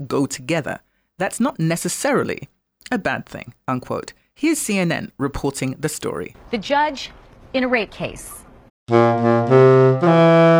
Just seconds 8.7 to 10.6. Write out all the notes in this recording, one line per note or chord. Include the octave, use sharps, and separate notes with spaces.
A#2
A#2
C3
F3
E3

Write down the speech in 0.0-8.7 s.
go together. That's not necessarily a bad thing, unquote. Here's CNN reporting the story. The judge in a rape case